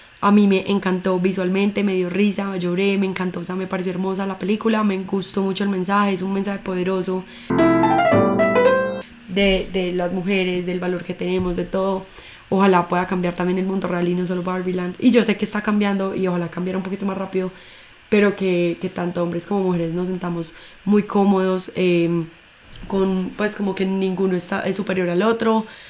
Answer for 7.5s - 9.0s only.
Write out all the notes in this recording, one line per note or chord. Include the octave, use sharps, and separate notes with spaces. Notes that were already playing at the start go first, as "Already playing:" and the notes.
Already playing: C2 C3 F3 A3
E4
A5
G5
F5
E5
B1 A2 G3 D5
E5
B4
C5